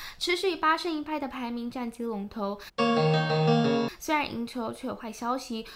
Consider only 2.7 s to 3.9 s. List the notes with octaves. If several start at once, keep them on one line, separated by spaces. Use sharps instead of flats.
A#3 C#5
D#3
D#4
D#3
A#3
C#3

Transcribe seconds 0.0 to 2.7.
持续以八胜一败的排名占据龙头。